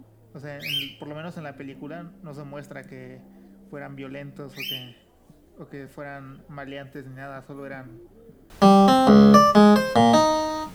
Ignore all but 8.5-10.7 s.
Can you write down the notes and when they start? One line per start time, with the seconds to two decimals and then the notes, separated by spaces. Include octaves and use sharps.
8.62 G3
8.88 C4
9.07 C#2
9.34 D5
9.55 G#3
9.76 C5
9.96 A#2
10.14 D#4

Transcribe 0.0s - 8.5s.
o sea, por lo menos en la película no se muestra que fueran violentos o que, o que fueran maleantes ni nada, solo eran